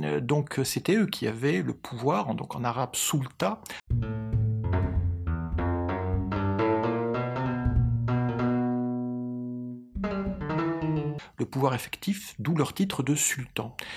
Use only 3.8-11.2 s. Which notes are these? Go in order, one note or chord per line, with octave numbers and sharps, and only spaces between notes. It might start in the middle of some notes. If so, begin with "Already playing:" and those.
A#2
A2
A2
F2
F#2
F2
F2
E2
E2
F2
F#2
G2
G#2
G2
A2
A#2
B2
C3
B2
A2
A#2
B2
A#2
B2
G3
G#3
G3
F#3
D3
D#3
E3
D#3
D3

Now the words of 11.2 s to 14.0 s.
le pouvoir effectif, d'où leur titre de sultan.